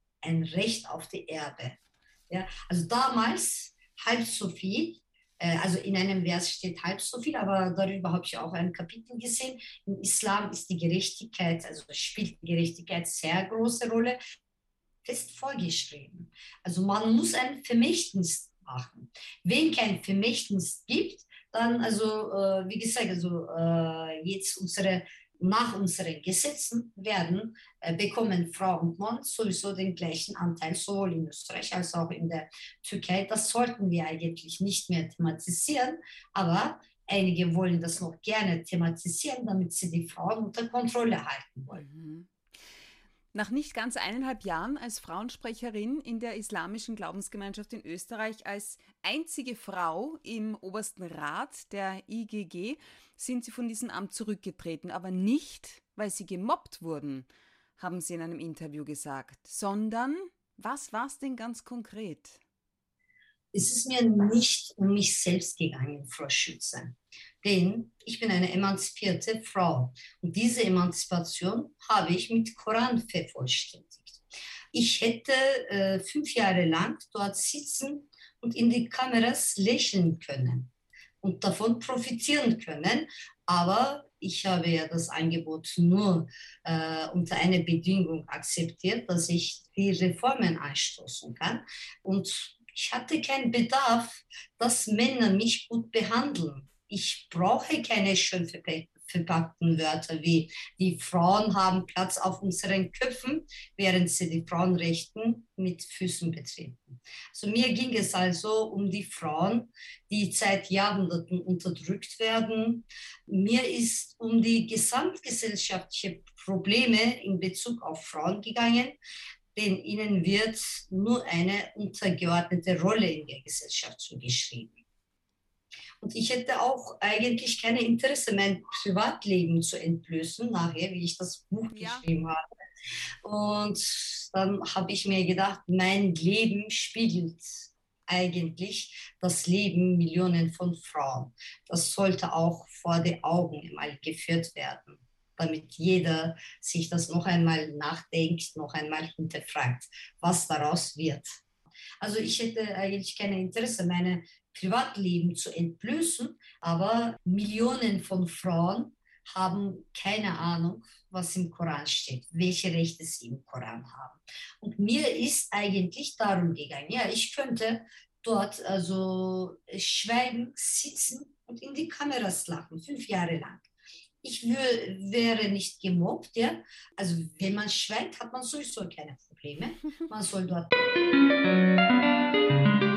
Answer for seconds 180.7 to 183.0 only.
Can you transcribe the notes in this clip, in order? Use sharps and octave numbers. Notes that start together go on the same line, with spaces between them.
B4
F4
C#4
D5
F#3
F5
B3
D4
G#4
C#3
G#3
G4